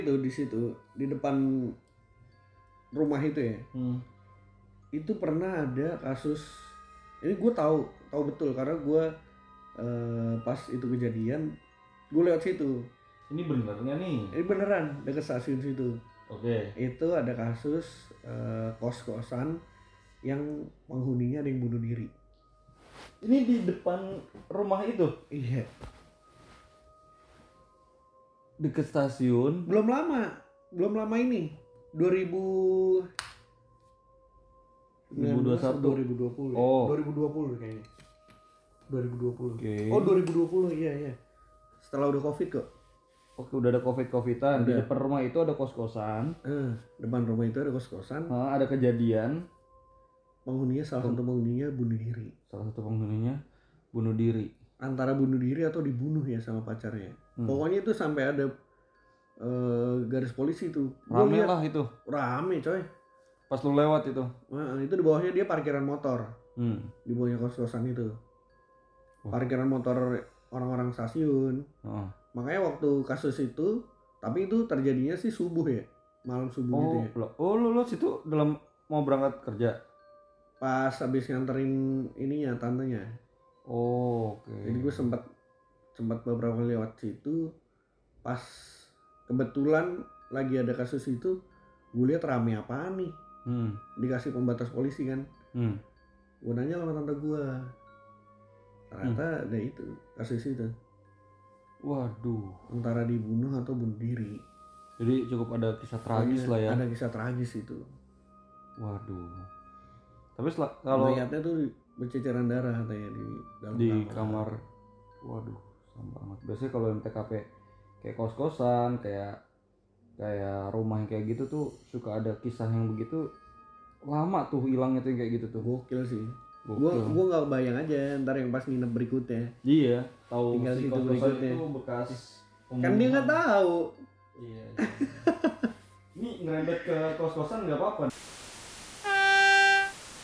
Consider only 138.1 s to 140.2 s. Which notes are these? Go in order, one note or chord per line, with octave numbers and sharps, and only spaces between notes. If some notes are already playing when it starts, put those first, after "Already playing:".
G4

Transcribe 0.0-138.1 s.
itu di situ di depan rumah itu ya, Hmm. itu pernah ada kasus. Ini gue tahu, tahu betul karena gue eh, pas itu kejadian, gue lewat situ. Ini bener nggak nih? Ini beneran dekat stasiun situ. Oke. Itu ada kasus eh, kos-kosan yang penghuninya ada yang bunuh diri. Ini di depan rumah itu. Iya. Deket stasiun. Belum lama, belum lama ini. 2000 2021. 2020. Oh. 2020 kayaknya. 2020. Oke. Oh, 2020 iya iya. Setelah udah Covid kok. Oke, udah ada covid covidan. Di depan rumah itu ada kos kosan. Eh, depan rumah itu ada kos-kosan. ada kejadian. Penghuninya salah satu penghuninya bunuh diri. Salah satu penghuninya bunuh diri. Antara bunuh diri atau dibunuh ya sama pacarnya. Hmm. Pokoknya itu sampai ada eh, garis polisi tuh. Gua Rame lihat, lah itu. Rame coy. Pas lu lewat itu. Nah, itu di bawahnya dia parkiran motor. Hmm. Di bawahnya kos-kosan itu. Oh. Parkiran motor orang-orang stasiun. Oh. Makanya waktu kasus itu, tapi itu terjadinya sih subuh ya, malam subuh gitu Oh, ya. lo, oh lu, lu situ dalam mau berangkat kerja. Pas habis nganterin ininya tantenya, Oh, oke. jadi gue sempat sempat beberapa kali lewat situ. Pas kebetulan lagi ada kasus itu, gue lihat rame apaan nih, Hmm. dikasih pembatas polisi kan. Hmm. Gue nanya sama tante gue, ternyata ada itu kasus itu, Waduh. antara dibunuh atau bunuh diri. Jadi cukup ada kisah tragis lah ya. Ada kisah tragis itu. Waduh. Tapi kalau Mayatnya tuh berceceran darah katanya di dalam di kamar, waduh, serem banget. Biasanya kalau yang TKP kayak kos-kosan, kayak kayak rumah yang kayak gitu tuh suka ada kisah yang begitu lama tuh hilangnya tuh yang kayak gitu tuh. Gokil sih. Gokil. Gua gua nggak bayang aja ntar yang pas nginep berikutnya. Iya, tahu Tinggal si kos-kosan berikutnya. itu bekas Kan dia nggak tahu. Iya. iya. Ini ngerembet ke kos-kosan nggak apa-apa